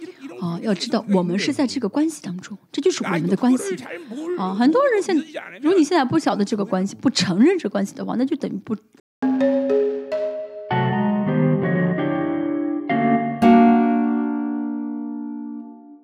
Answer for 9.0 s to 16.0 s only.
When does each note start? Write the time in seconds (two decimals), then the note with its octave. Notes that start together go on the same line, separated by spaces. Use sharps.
9.22 C4
9.41 C#5
9.70 G#4
10.12 D#5
10.71 C3 F#3 A3 F#4 F#5 A5
10.92 G#3 D#5 A#5
11.26 D#3 G3 B3 G4 C5
11.62 D3 F3 F#4 C#5 D#5
11.98 D4 E4 G4 C#5 G5
12.89 D3 A3 A#3 C#4 F#4 F5
13.42 A#3 D4 F#4 F#5